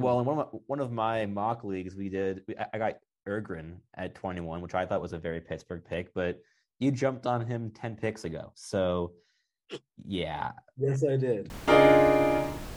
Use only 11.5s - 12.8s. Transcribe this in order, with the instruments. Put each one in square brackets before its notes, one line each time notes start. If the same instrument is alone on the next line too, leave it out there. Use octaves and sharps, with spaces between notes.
[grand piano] C#3 D4 D#4 F4 G#4 A#4